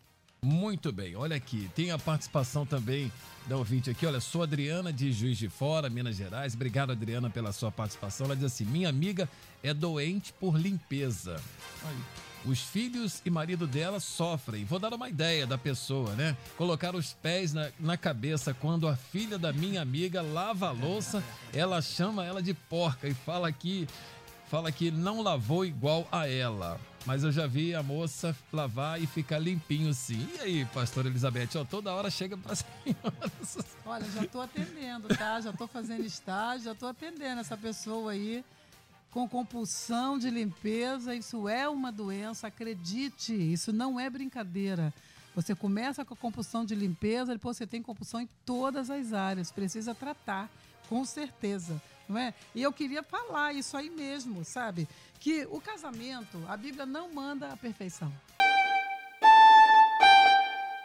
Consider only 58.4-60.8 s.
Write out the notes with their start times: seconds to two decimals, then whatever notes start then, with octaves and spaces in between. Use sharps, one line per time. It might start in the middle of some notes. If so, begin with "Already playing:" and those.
Already playing: G5
59.23 A5
60.01 G5